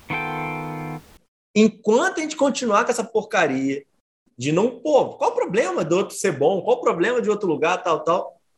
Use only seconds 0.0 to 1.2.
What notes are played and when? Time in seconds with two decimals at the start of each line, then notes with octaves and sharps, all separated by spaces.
0.10 D#3 B3 F4 A4 G5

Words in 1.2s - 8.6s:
Enquanto a gente continuar com essa porcaria de não, pô, qual o problema do outro ser bom? Qual o problema de outro lugar, tal, tal?